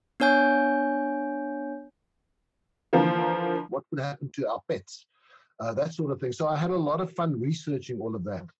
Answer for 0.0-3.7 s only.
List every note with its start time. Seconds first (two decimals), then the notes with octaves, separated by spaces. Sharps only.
0.20 B3 D4 C#5 G#5 G6
2.93 D3 E3 F3 A#3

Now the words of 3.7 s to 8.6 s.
What would happen to our pets? uh, that sort of thing. So I had a lot of fun researching all of that.